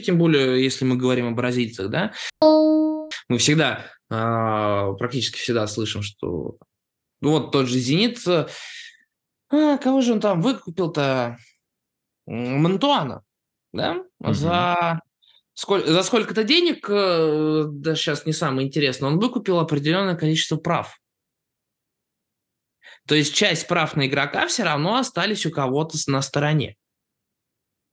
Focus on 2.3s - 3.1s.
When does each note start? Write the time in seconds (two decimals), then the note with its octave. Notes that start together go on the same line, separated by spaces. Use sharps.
2.42 D#4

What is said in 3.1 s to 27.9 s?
мы всегда, а, практически всегда слышим, что ну, вот тот же «Зенит», а, кого же он там выкупил-то? Мантуана, да, угу. за сколь, за сколько-то денег, э, да сейчас не самое интересное, он выкупил определенное количество прав. То есть часть прав на игрока все равно остались у кого-то на стороне.